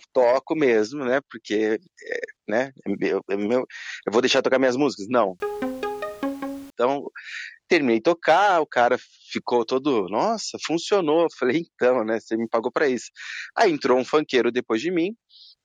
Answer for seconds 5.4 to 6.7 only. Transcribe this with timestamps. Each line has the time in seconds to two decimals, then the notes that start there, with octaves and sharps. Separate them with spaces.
5.42 G#4
5.62 C4
5.83 G#4
6.02 D#5
6.23 C#4
6.42 C#4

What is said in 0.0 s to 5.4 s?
toco mesmo, né? Porque, é, né? Eu, eu, eu vou deixar tocar minhas músicas? Não.